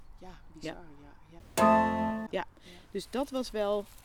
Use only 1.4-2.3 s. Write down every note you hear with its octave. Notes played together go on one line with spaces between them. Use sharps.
F2 A3 E5 C6 D#6